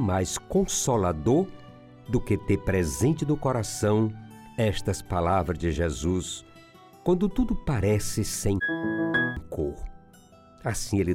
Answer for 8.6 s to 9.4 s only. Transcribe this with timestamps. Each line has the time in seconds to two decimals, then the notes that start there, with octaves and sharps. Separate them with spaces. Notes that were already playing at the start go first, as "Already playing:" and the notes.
Already playing: G#6
8.68 E3
8.83 A2
8.98 E3
9.14 B2 G#6